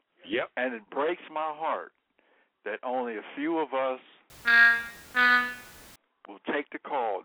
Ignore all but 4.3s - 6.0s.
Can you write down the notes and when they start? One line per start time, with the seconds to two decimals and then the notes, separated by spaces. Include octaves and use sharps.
4.46 A#3
5.15 B3